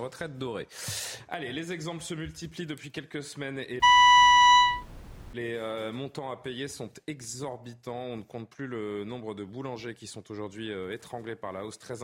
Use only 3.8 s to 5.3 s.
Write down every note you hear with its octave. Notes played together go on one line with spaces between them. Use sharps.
B5